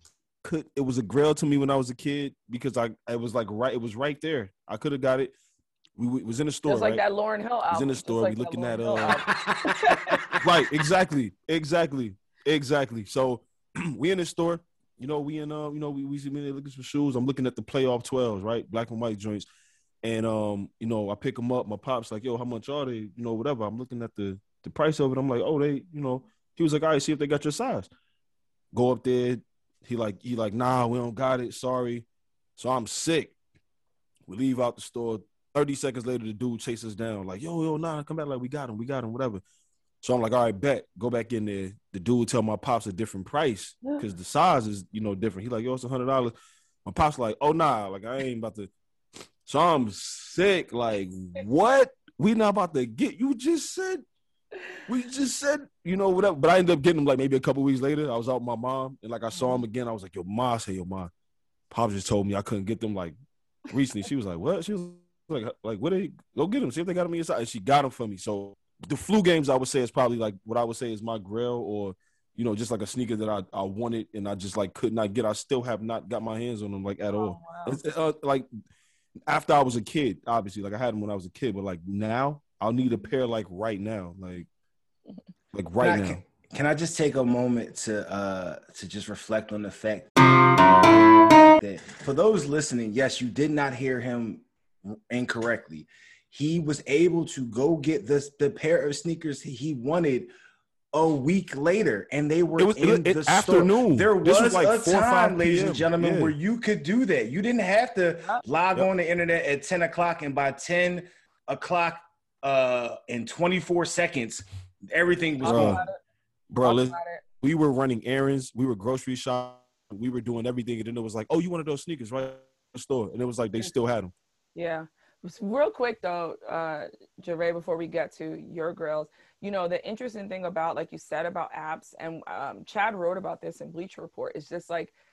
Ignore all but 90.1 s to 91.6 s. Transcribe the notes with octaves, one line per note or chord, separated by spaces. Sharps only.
C3 F3
F#2
A2 E4
D#4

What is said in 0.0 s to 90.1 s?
could it was a grail to me when i was a kid because i it was like right it was right there. I could have got it. We, we was in the store like right? that Lauryn Hill album. in the store, like we looking at, uh, right exactly exactly exactly. So we in the store. You know we in uh you know we we see me looking for shoes. I'm looking at the playoff 12s right? Black and white joints. And um you know i pick them up. My pop's like yo how much are they? You know whatever. I'm looking at the the price of it i'm like oh they you know he was like all right see if they got your size go up there he like he like nah we don't got it sorry so i'm sick we leave out the store 30 seconds later, the dude chases us down, like, yo, yo, nah, come back, like, we got him, we got him, whatever. So I'm like, all right, bet. Go back in there. The dude tell my pops a different price because the size is, you know, different. He like, yo, it's a hundred dollars. My pops like, oh nah, like I ain't about to. So I'm sick. Like, what? We not about to get you just said we just said, you know, whatever. But I ended up getting him like maybe a couple weeks later. I was out with my mom and like I saw him again. I was like, yo, ma, say yo, ma. Pops just told me I couldn't get them like recently. She was like, "What?" She was like, "Like what? They go get them. See if they got them inside." And she got them for me. So the flu games, I would say, is probably like what I would say is my grail, or you know, just like a sneaker that I, I wanted and I just like could not get. I still have not got my hands on them like at all. wow. Uh, like after I was a kid, obviously, like I had them when I was a kid, but like now I'll need a pair like right now, like like right Can I- now. Can, can I just take a moment to uh to just reflect on the fact